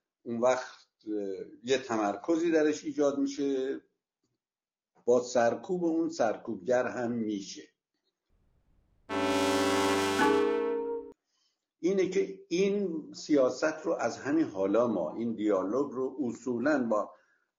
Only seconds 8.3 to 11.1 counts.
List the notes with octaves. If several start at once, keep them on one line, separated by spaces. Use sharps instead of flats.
G2 A3 C#4
C#4 D#4 G#4 A#4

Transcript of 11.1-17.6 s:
اینه که این سیاست رو از همین حالا ما این دیالوگ رو اصولا با